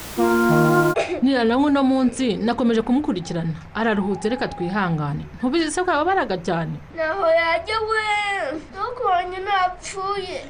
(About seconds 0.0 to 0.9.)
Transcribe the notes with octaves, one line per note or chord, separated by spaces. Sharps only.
A#3 F4
D#3